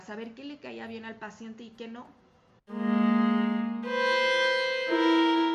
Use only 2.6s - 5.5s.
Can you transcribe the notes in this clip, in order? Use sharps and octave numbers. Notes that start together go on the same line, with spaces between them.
G#3 A#3
B4 C5
E4 A#4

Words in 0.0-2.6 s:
saber qué le caía bien al paciente y qué no.